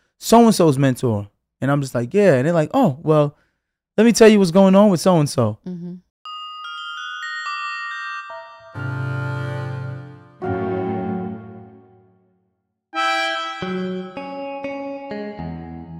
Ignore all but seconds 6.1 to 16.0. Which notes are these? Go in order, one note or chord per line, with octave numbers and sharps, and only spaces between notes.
D#6
F6
G7
F#6
A#6
D6
G6
E5 A#5
F2 G#2 C3 F3 D4 F6
F#2 A2 F#4 F5 G5
E4 G5
F#3
C#4
C#4
G#3
E2